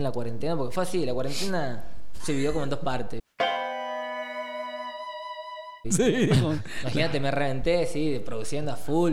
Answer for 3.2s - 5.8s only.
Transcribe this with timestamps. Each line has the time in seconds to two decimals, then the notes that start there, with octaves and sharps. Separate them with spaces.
3.40 B3 C5 D#5 F5 G5 B5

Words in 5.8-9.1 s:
¿viste? Sí, Imagínate, me reventé, sí, produciendo a full,